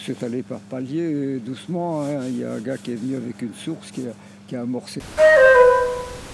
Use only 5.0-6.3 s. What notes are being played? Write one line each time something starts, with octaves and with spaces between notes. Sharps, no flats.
D#5
C5
B4